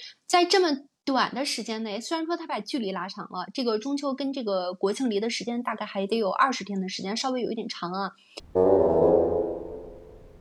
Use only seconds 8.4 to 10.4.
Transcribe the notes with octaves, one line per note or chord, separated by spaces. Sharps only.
F#2
G2
E2
E2
F2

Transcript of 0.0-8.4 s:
在这么短的时间内，虽然说他把距离拉长了，这个中秋跟这个国庆离的时间大概还得有二十天的时间，稍微有一点长啊。